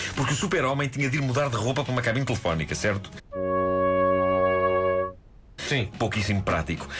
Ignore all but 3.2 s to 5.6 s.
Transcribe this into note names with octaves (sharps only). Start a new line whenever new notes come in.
F#2 C#5